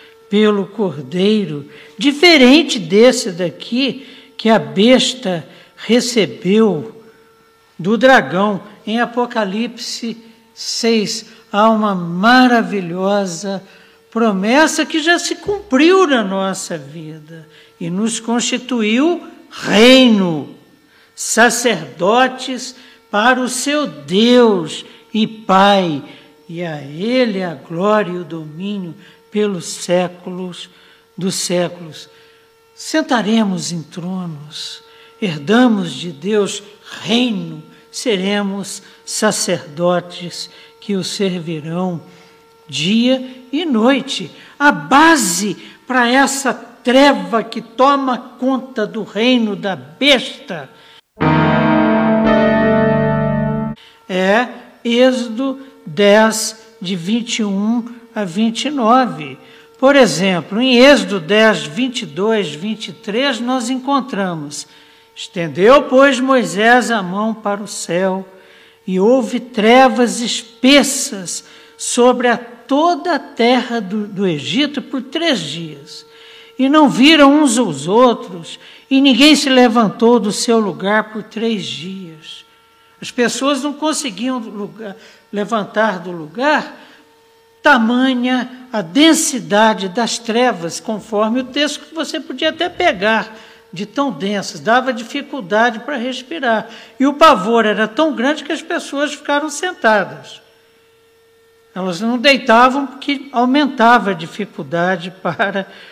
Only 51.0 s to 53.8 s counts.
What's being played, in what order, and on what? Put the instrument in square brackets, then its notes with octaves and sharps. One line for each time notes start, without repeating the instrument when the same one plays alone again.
[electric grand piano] F2 D#3 B3 [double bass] A3 [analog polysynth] D#4
[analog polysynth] G1 [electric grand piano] D4 A4 D#5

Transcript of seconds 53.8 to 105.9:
é Êxodo 10, de 21 a 29. Por exemplo, em Êxodo 10, 22, 23, nós encontramos: Estendeu, pois, Moisés a mão para o céu, e houve trevas espessas sobre a toda a terra do, do Egito por três dias. E não viram uns aos outros, e ninguém se levantou do seu lugar por três dias. As pessoas não conseguiam lugar, levantar do lugar, tamanha a densidade das trevas, conforme o texto que você podia até pegar, de tão densas, dava dificuldade para respirar. E o pavor era tão grande que as pessoas ficaram sentadas. Elas não deitavam porque aumentava a dificuldade para